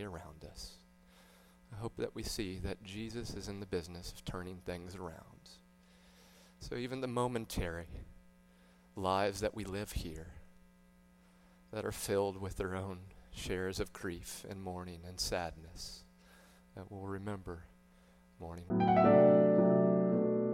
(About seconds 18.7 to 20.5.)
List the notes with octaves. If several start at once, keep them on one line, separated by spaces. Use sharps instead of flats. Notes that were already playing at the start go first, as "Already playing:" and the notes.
Already playing: A2 F#3 B3
G5
F#5
E5
C3 F#3 A3 D4 D5
C3 F#3 A3
B2 A3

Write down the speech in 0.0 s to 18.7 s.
around us. I hope that we see that Jesus is in the business of turning things around. So even the momentary lives that we live here that are filled with their own shares of grief and mourning and sadness that we'll remember morning